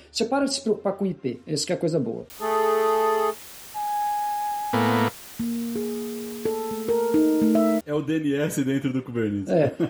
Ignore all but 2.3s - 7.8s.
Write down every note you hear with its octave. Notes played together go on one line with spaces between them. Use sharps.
A3 G#4 A4
G#5
A2 A#3 B3
A#3
G#4
A4
A3
A#4
D#4
A3
E5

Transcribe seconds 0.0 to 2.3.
Você para de se preocupar com IP, essa que é a coisa boa.